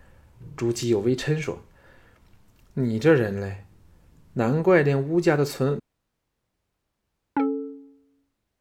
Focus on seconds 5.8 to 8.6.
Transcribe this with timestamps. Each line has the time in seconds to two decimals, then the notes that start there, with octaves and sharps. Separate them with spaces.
7.37 C#4 A4